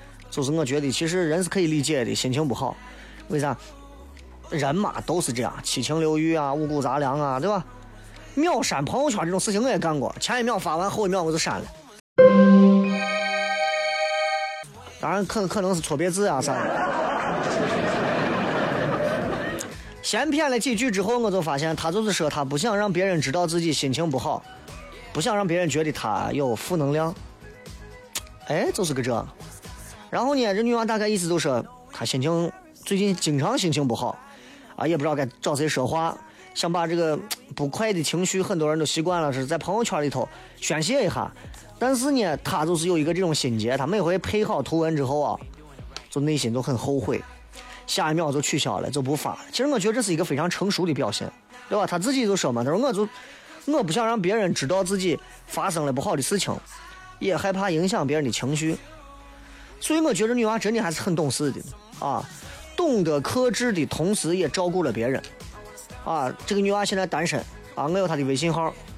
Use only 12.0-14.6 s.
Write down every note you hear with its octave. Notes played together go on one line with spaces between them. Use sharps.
G3 C5
D#5 G5 C#7 D#7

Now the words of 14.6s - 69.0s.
当然可可能是错别字啊啥的。先谝了几句之后，我就发现他就是说他不想让别人知道自己心情不好，不想让别人觉得他有负能量。哎，就是个这。然后呢，这女娃大概意思就是，她心情最近经常心情不好，啊，也不知道该找谁说话，想把这个不快的情绪，很多人都习惯了是在朋友圈里头宣泄一下。但是呢，她就是有一个这种心结，她每回配好图文之后啊，就内心都很后悔。下一秒就取消了，就不发。其实我觉得这是一个非常成熟的表现，对吧？他自己就说嘛，他说我就我不想让别人知道自己发生了不好的事情，也害怕影响别人的情绪，所以我觉得女娃真的还是很懂事的啊，懂得克制的同时也照顾了别人啊。这个女娃现在单身啊，我有她的微信号，